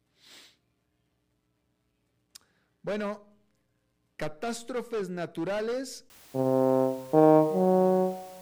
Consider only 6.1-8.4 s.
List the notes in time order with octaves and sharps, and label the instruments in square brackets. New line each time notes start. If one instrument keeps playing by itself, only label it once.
[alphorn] C3
D#3
F#3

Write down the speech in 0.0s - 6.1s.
Bueno, catástrofes naturales